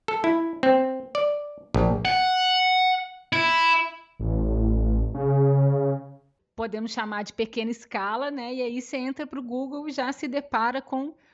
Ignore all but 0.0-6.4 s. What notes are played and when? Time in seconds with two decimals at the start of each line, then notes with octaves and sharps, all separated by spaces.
0.08 A4
0.24 E4
0.63 C4
1.15 D5
1.74 A#1
2.05 F#5
3.33 E4
4.19 A1
5.14 C#3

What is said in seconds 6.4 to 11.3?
podemos chamar de pequena escala, né? E aí você entra para o Google e já se depara com